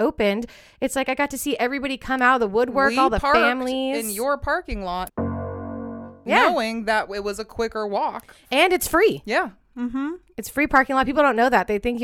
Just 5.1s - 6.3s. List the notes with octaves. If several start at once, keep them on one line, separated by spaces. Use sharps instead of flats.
F#1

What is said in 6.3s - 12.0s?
Yeah. knowing that it was a quicker walk. and it's free. Yeah. Mm-hmm. It's free parking lot. People don't know that. They think you